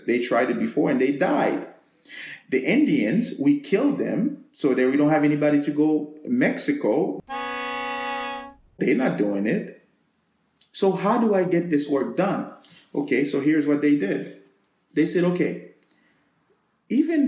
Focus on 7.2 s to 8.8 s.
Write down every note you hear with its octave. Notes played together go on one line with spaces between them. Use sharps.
B3 C#4 G#5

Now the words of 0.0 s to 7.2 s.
they tried it before and they died. The Indians, we killed them, so that we don't have anybody to go Mexico.